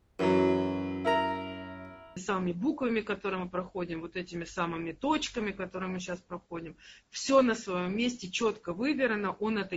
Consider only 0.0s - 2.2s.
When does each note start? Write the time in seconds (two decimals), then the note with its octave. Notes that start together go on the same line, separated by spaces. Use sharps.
0.19 F#2 E3 F#3
1.05 E4 A#4 A#5